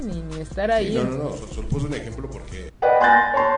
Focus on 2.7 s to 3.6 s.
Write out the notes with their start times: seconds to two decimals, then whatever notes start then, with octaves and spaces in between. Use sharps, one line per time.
2.82 B4 D5 D#5 F#5 G5
3.01 G#5 C6 F#6 G6 A6 A#6
3.34 C#5 A5 C6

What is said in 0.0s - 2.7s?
Ni, ni estar ahí. no, no, no, solo puse un ejemplo porque